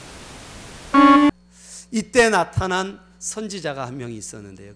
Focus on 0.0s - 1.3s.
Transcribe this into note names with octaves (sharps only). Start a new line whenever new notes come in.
C#4 D4